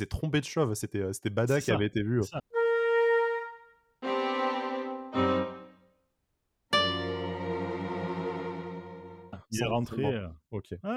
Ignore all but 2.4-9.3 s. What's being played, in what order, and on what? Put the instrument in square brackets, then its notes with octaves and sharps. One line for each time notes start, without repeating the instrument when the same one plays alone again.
[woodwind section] A#4
[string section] B3 C4 D4 G4
F#2 G3 C4 D#4
[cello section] F#2 F3 A#4 [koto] D5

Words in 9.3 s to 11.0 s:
Il est rentré. Ok.